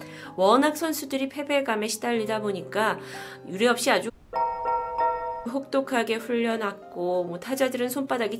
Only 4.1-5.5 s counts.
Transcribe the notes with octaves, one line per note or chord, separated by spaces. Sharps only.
B4 E5 G5 A#5
B4 E5 G5 A#5
B4 E5 G5 A#5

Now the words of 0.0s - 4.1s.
워낙 선수들이 패배감에 시달리다 보니까 유례 없이 아주